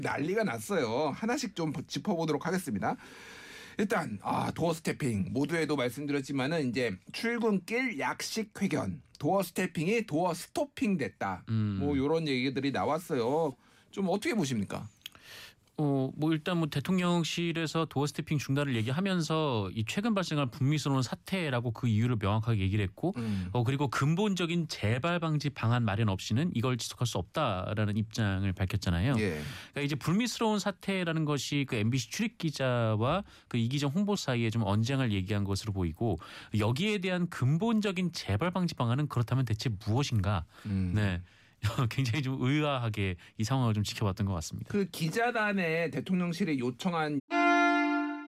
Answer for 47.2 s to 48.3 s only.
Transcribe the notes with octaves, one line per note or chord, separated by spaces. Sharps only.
D4 F4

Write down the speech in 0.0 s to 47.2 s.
난리가 났어요. 하나씩 좀 짚어보도록 하겠습니다. 일단 아 doorstepping 모두에도 말씀드렸지만은 이제 출근길 약식 회견 doorstepping이 door stopping 됐다. 음. 뭐 이런 얘기들이 나왔어요. 좀 어떻게 보십니까? 어, 뭐 일단 뭐 대통령실에서 도어 스태핑 중단을 얘기하면서 이 최근 발생한 불미스러운 사태라고 그 이유를 명확하게 얘기를 했고 음. 어 그리고 근본적인 재발 방지 방안 마련 없이는 이걸 지속할 수 없다라는 입장을 밝혔잖아요. 예. 그러니까 이제 불미스러운 사태라는 것이 그 MBC 출입 기자와 그 이기정 홍보 사이에 좀 언쟁을 얘기한 것으로 보이고 여기에 대한 근본적인 재발 방지 방안은 그렇다면 대체 무엇인가? 음. 네. 굉장히 좀 의아하게 이 상황을 좀 지켜봤던 것 같습니다. 그 기자단에 대통령실에 요청한